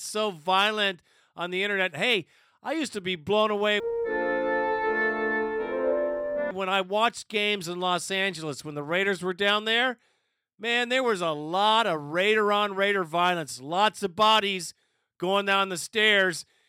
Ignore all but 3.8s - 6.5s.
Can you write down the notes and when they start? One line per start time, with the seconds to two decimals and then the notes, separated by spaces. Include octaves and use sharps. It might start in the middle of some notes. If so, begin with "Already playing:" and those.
Already playing: A#4
4.06 F3 A#3 D4 F4 A4
4.82 A#2 A3 D4 F4
5.57 E3 G3 C4 F4 A#4
5.70 C5
5.82 D5
6.34 C3 G3 A#3 D4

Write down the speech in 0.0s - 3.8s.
so violent on the internet. Hey, I used to be blown away